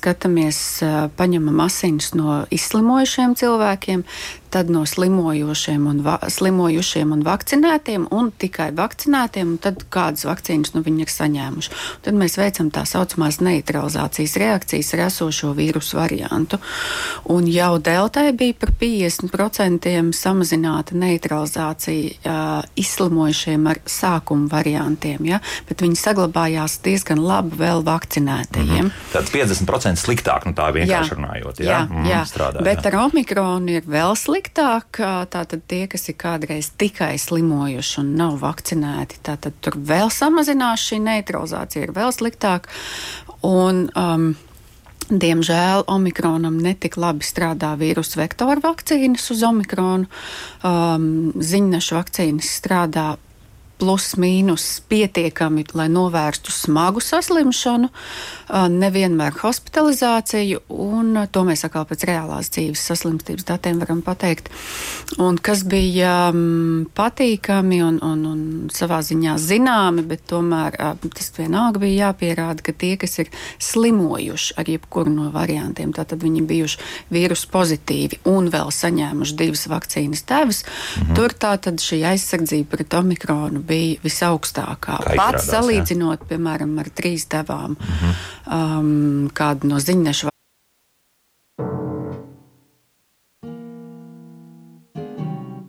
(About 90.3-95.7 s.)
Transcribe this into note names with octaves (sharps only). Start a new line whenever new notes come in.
F1 B1 F#2 C#3
E3 A#3
G#3 A#3 B3 D4 G#4
C3 D#3 F#3 G3 C#4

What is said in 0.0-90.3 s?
skatāmies, paņemam asinis no izslimojušiem cilvēkiem, tad no slimojošiem un, va, slimojušiem un vakcinētiem, un tikai vakcinētiem, un tad kādas vakcīnas nu, viņi ir saņēmuši. Tad mēs veicam tā saucamās neutralizācijas reakcijas ar esošo vīrusu variantu. Un jau deltai bija par 50% samazināta neutralizācija uh, izslimojušiem ar sākuma variantiem, ja? bet viņi saglabājās diezgan labi vēl vakcinētajiem. Mm -hmm. Tad 50% sliktāk, nu tā vienkārši jā, runājot. Jā, jā, mm, jā. Strādā, bet jā. ar omikronu ir vēl sliktāk. Tātad tie, kas ir kādreiz tikai slimojuši un nav vakcinēti, tad tur vēl samazinās šī neutralizācija, ir vēl sliktāk. Un, um, Diemžēl omikronam netik labi strādā vīrusu vektoru vakcīnas uz omikronu. Um, ziņnešu vakcīnas strādā plus mīnus pietiekami, lai novērstu smagu saslimšanu, nevienmēr hospitalizāciju, un to mēs atkal pēc reālās dzīves saslimstības datiem varam pateikt. Un kas bija patīkami un, un, un savā ziņā zināmi, bet tomēr tas vienalga bija jāpierāda, ka tie, kas ir slimojuši ar jebkuru no variantiem, tātad viņi bijuši vīrusu pozitīvi un vēl saņēmuši divas vakcīnas tēvas, mhm. tur tātad šī aizsardzība pret omikronu bija visaugstākā. Pats salīdzinot, jā. piemēram, ar trīs devām, mm -hmm. um, kādu no ziņnešu